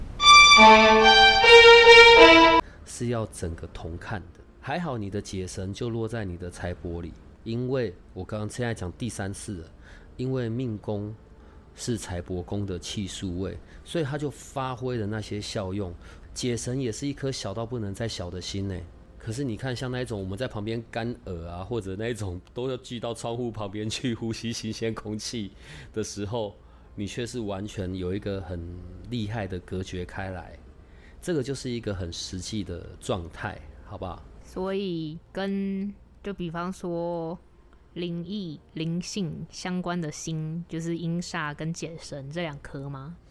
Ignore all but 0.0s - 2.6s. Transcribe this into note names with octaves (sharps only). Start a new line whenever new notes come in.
D6
A3
G5
A#4
A#4
E4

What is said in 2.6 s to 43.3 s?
是要整个同看的。还好你的解神就落在你的财帛里，因为我刚刚现在讲第三次了，因为命宫是财帛宫的气数位，所以它就发挥了那些效用。解神也是一颗小到不能再小的心呢。可是你看，像那一种我们在旁边干耳啊，或者那一种都要聚到窗户旁边去呼吸新鲜空气的时候，你却是完全有一个很厉害的隔绝开来，这个就是一个很实际的状态，好不好？所以跟就比方说灵异灵性相关的心，就是阴煞跟解神这两颗吗？